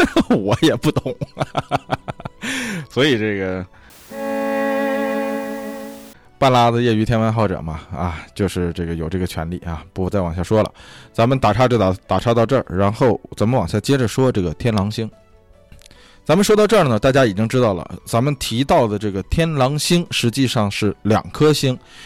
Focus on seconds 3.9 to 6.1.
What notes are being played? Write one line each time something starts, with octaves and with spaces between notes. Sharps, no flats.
A3 C#4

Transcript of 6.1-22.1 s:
半拉子业余天文爱好者嘛，啊，就是这个有这个权利啊，不再往下说了。咱们打岔就打打岔到这儿，然后咱们往下接着说这个天狼星。咱们说到这儿呢，大家已经知道了，咱们提到的这个天狼星实际上是两颗星。